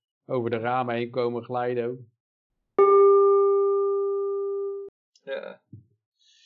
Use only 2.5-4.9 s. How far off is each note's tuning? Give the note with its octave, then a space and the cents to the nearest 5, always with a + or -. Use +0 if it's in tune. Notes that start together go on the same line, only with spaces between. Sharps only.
G4 +25